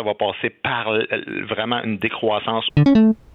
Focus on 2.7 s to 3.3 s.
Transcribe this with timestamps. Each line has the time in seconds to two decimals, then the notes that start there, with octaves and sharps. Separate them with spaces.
2.77 D3
2.86 C#4
2.95 A3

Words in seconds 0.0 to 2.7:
va passer par vraiment une décroissance